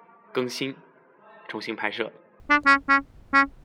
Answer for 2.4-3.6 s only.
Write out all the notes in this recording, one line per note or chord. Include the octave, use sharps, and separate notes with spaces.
D4
C#4
C#4
C#4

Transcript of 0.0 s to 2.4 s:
更新、重新拍摄。